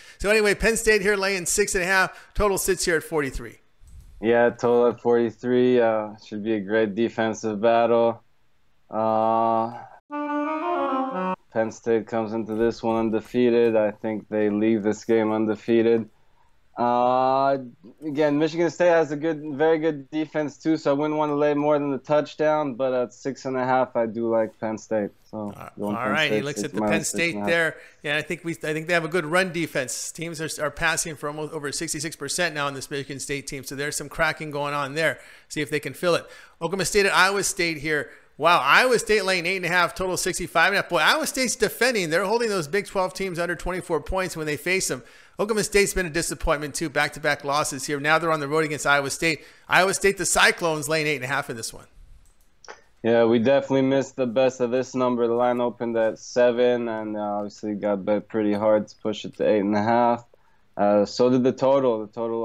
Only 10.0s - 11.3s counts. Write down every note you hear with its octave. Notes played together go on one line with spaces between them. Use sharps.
D4
D4
D#4
F4
C#4
C4
F#3